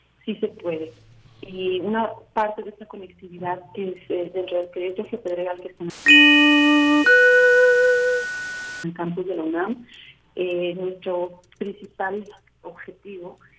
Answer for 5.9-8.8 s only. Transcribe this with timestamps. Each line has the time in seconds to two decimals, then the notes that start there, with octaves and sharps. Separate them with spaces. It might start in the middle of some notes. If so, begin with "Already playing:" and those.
6.06 D4 A#6 D#7 F#7
7.06 B4 F#6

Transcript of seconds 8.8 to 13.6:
el campus de la UNAM. Eh, nuestro principal objetivo